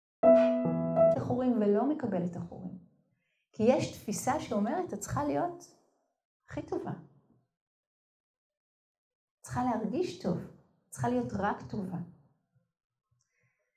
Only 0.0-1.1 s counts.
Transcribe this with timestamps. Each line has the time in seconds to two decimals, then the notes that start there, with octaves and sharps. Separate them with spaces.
0.23 B3 E5
0.65 E3
0.96 E5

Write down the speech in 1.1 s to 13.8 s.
החורים ולא מקבל את החורים. כי יש תפיסה שאומרת, את צריכה להיות הכי טובה. צריכה להרגיש טוב, צריכה להיות רק טובה.